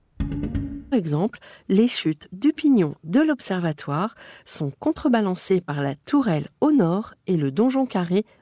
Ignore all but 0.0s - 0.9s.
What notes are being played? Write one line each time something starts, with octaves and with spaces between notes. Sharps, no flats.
C#4
D4
A#3
C#4